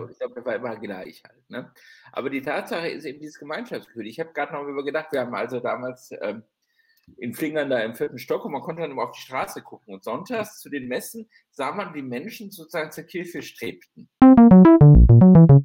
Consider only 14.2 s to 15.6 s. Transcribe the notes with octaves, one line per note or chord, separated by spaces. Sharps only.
C4
A#3
F#3
E4
D3
A#1
A#2
F#3
E3
C#3